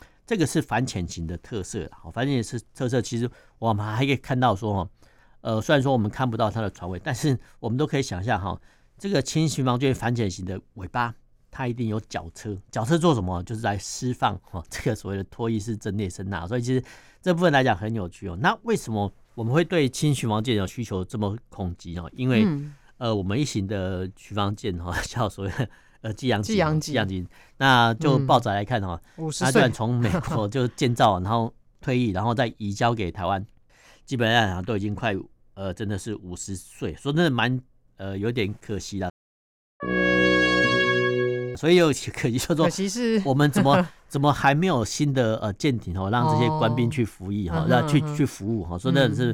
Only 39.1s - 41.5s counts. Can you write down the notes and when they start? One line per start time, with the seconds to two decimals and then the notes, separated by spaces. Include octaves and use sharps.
39.83 B1 C#5
40.63 B2